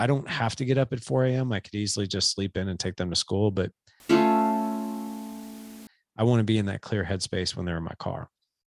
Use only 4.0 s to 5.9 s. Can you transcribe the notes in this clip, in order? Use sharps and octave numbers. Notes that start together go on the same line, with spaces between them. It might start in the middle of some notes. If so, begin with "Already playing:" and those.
A3 C#4 F4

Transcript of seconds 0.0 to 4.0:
I don't have to get up at 4 a.m. I could easily just sleep in and take them to school, but